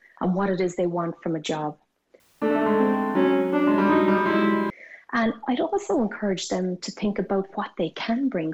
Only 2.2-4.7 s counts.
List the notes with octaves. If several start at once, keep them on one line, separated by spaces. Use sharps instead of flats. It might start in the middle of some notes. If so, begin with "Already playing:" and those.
A3 D4
A3
G#3
C4
F#3 C#4
D4
G#3
G3
F#3 D#4
G3
G#3 E4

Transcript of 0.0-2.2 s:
and what it is they want from a job.